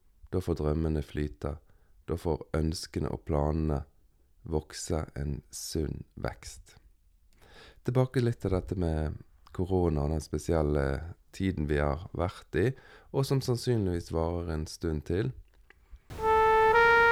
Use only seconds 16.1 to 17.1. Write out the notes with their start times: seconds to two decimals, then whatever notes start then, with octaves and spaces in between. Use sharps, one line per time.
16.20 A4
16.73 A#4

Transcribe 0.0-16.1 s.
Da får drømmene flyte. Da får ønskene og planene vokse en sunn vekst. Tilbake litt til dette med korona og den spesielle tiden vi har vært i, og som sannsynligvis varer en stund til.